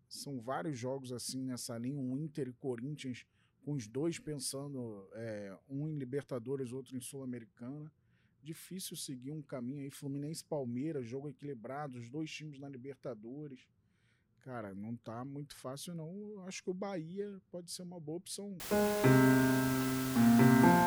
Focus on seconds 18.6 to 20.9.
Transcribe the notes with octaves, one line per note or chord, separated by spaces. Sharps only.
G#3
C3
A#2
C3
F3